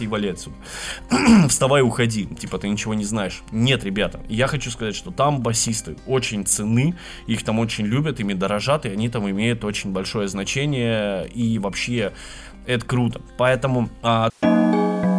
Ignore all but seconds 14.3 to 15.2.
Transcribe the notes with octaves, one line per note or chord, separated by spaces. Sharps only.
F#3 A#3 C#4 D#4 D#5
G#4 G#5
F#3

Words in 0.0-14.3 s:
и вали отсюда. Вставай, уходи. Типа, ты ничего не знаешь. Нет, ребята, я хочу сказать, что там басисты очень ценны, их там очень любят, ими дорожат, и они там имеют очень большое значение, и вообще это круто. Поэтому а,